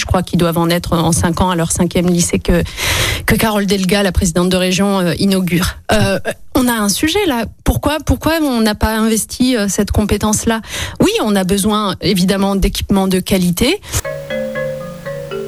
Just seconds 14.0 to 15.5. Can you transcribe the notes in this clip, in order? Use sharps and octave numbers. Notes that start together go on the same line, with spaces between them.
D3 C#5 D#5
A3 C5 D5
D3 C5 D5
F3
D3 B4 C#5
A3 G4 A4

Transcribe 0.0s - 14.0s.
Je crois qu'ils doivent en être en cinq ans à leur cinquième lycée que que Carole Delga, la présidente de région, euh, inaugure. Euh, on a un sujet là. Pourquoi, pourquoi on n'a pas investi euh, cette compétence-là? Oui, on a besoin évidemment d'équipements de qualité,